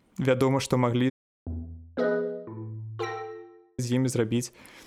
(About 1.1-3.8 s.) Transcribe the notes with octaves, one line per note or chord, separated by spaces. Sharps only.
E2
F3 B3 G#4 B4 D#5
A2
F4 A4 G5 E6 A#6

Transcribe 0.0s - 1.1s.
вядома што маглі